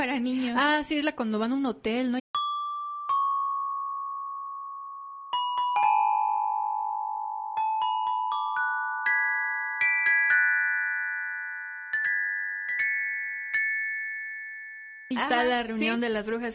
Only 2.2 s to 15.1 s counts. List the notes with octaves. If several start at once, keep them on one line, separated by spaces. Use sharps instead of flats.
D6
C#6
B5
B5
G#5
A5
A5
B5
B5
D6
F#6
G#6 B6
B6 D7
G#6 B6
F#6 A6
A6
G#6 B6
B6
A6 C#7
A6 C#7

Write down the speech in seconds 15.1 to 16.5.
Y está la reunión de las brujas.